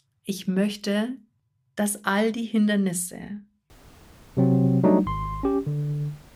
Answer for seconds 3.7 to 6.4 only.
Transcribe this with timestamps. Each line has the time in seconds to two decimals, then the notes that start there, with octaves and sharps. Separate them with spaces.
4.37 C3 F#3 C4
4.83 F#3 G3 A3 D4 D#4
5.06 G#1 C6
5.43 C#4 G4
5.67 D3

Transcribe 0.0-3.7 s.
Ich möchte dass all die Hindernisse,